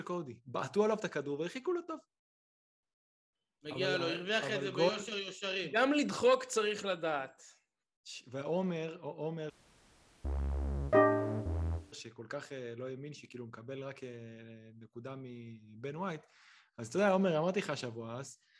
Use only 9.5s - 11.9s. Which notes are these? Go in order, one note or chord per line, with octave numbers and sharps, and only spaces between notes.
C#2
A2 D4 G4 D#5
E2